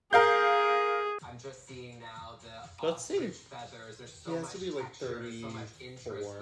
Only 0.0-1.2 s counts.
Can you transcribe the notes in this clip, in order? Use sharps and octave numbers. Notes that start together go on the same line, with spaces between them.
G#4 A#4 F5 G6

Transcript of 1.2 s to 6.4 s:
I'm just seeing now the Let's see. ostrich feathers. There's so He has much to be like texture, so much interest 34.